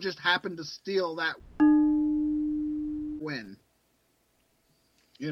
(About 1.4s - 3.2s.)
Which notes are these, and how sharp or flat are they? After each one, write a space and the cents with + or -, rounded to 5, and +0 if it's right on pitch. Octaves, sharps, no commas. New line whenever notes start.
D4 +45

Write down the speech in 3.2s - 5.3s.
win. You